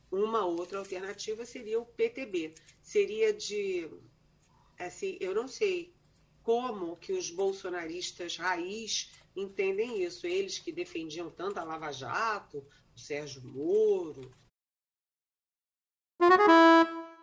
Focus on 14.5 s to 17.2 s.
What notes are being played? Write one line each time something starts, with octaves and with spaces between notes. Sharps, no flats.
F4
F#4
G#4
E4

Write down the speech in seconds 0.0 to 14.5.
uma outra alternativa seria o PTB. Seria de. Assim, eu não sei como que os bolsonaristas raiz entendem isso. Eles que defendiam tanto a Lava Jato, o Sérgio Moro,